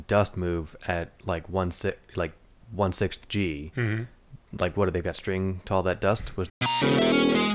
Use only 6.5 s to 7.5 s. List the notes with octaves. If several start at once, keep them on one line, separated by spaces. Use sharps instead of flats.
B2 A#5
E1 C#3
G4 E5
C#4
G#3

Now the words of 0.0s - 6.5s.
dust move at like one six like one sixth g, hmm like what do they got string to all that dust? Was